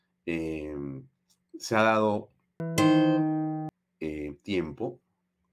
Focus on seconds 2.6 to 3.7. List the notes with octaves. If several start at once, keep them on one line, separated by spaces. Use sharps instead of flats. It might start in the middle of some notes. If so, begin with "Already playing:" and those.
Already playing: E3
D#3 C5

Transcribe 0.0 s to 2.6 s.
eh, se ha dado